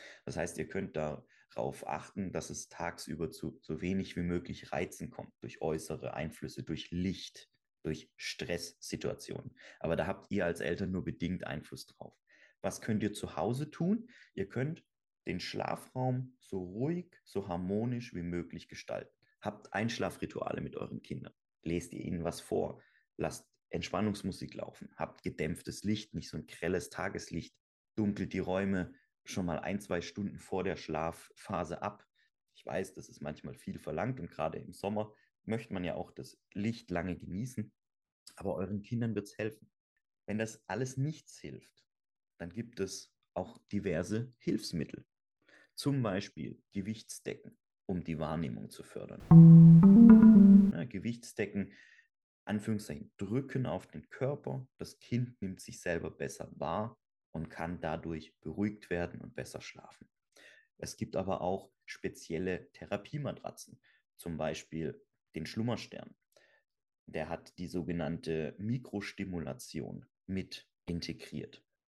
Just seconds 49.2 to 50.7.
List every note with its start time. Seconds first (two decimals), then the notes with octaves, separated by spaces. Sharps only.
49.31 E3
49.83 G3
49.96 A#3
50.09 A3
50.22 A3
50.35 G3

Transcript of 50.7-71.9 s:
Ne? Gewichtsdecken, Anführungszeichen, drücken auf den Körper. Das Kind nimmt sich selber besser wahr und kann dadurch beruhigt werden und besser schlafen. Es gibt aber auch spezielle Therapiematratzen, zum Beispiel den Schlummerstern. Der hat die sogenannte Mikrostimulation mit integriert.